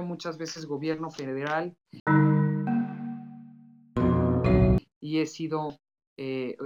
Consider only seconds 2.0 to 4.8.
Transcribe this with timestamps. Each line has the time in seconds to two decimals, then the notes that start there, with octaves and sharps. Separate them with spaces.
2.07 D3 G3 D#4
2.67 A#3
3.97 F2 B2 C6
4.44 D1 B1 F#4 C#5 E5